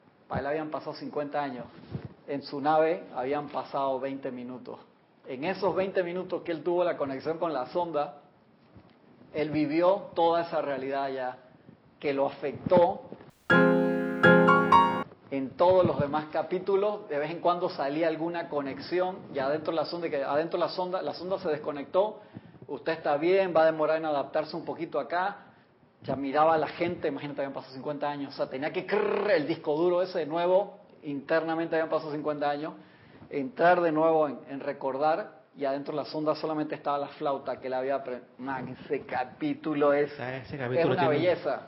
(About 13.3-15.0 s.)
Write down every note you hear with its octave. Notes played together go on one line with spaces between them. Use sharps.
F3 G#3 C4 F6 G#6
F3 G#3 C4 F6 G#6
C#6 F6
A#5 C#6